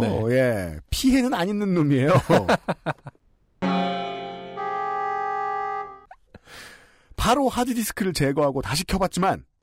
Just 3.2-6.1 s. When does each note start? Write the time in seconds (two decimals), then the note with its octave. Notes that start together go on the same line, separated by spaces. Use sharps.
3.62 C3 F3 F#3 A3 C#4
4.56 G4 G#4